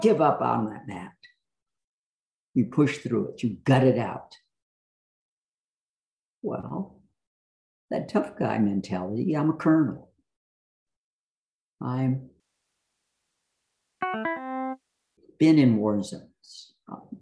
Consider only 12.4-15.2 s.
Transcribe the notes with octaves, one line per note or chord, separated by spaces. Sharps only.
F#4
A3
E4
C4